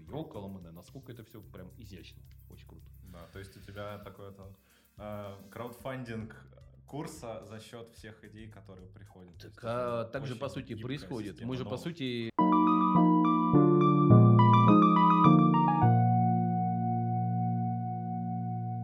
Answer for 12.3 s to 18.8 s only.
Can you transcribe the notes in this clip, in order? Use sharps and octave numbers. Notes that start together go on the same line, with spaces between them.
F#3 A#3 D#4 B5
D6
D#6
D6
F3 A#3 D#4 B5
D6
D3 F#3 D4 F4
D6
A#2 F3 G#3 B3
B5
D6
F3 G#3 D#4 D#6
D6
B5
D#6
D3 F3 A#3 D#4 D6
D6
A#5
G#5
A#2 F3 A#3 F#5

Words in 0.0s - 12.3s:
ёкаламане, насколько это все прям изящно, очень круто. Да, то есть у тебя такой это э, краудфандинг курса за счет всех идей, которые приходят. Так, а, так же, по сути, происходит. Система. Мы же, по сути,